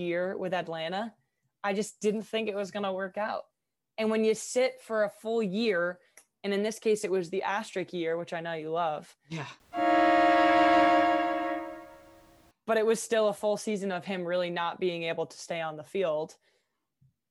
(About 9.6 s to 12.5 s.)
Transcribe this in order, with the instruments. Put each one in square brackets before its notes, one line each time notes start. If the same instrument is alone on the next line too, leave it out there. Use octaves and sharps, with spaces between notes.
[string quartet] D#4 E4 C#5 F5